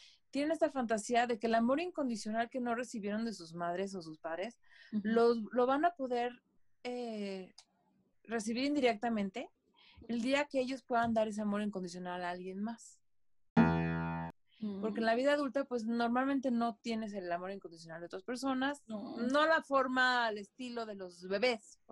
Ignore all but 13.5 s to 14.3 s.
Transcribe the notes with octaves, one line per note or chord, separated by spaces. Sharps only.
E2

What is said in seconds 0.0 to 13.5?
Tienen esta fantasía de que el amor incondicional que no recibieron de sus madres o sus padres, lo van a poder eh, recibir indirectamente el día que ellos puedan dar ese amor incondicional a alguien más.